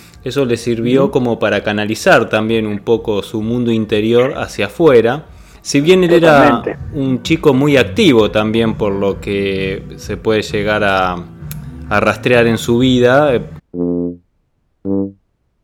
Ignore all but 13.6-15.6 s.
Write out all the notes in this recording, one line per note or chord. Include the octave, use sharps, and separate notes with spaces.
F2
G2